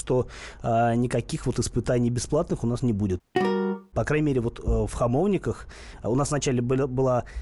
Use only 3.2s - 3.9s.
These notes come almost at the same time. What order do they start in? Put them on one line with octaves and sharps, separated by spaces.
F#4 G3 A#4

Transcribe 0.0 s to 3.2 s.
что э, никаких вот испытаний бесплатных у нас не будет.